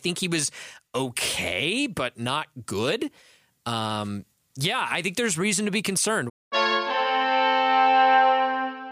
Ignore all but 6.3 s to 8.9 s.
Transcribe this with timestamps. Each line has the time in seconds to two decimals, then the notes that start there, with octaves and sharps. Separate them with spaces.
6.53 A3 F4 C#5
6.88 C4 A4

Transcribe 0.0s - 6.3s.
think he was okay, but not good. Um, yeah, I think there's reason to be concerned